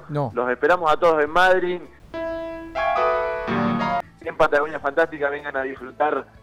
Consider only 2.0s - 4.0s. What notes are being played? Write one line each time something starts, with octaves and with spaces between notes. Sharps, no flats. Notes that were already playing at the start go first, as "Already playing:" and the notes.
E4
E5 F5 G5 G#5 C#6 G#6
F#4 A4 B4 E5 D6 D#6
D#2 A#2 D3 F#3 G3
C#5 D#5 F5 A#5 B5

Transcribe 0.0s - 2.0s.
No. Los esperamos a todos en Madrid,